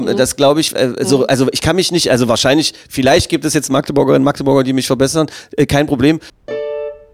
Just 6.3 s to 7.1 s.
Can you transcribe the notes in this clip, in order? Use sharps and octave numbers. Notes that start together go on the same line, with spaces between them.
A4 D5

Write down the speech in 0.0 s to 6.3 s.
Mhm. Das glaube ich, äh, so, also ich kann mich nicht, also wahrscheinlich, vielleicht gibt es jetzt Magdeburgerinnen und Magdeburger, die mich verbessern, äh, kein Problem.